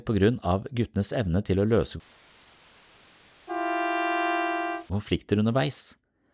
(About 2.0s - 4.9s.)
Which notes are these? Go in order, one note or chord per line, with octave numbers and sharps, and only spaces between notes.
E4 F4 G4